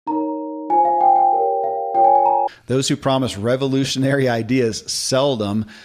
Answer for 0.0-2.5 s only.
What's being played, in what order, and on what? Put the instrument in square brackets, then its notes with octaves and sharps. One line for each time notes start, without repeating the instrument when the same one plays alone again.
[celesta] D#4 A#4 C#5 A#5
F4 C5 G#5
F5
G5
G5
G4 A#4 C#5
F5
F4 A#4 C#5 G5
G#5
G#5
A#5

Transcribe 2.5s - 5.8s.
Those who promise revolutionary ideas seldom